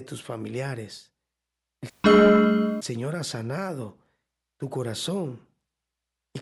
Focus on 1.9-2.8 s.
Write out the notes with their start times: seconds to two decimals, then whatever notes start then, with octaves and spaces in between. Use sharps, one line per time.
2.04 G3 A3 D4 G#4 D#5 E6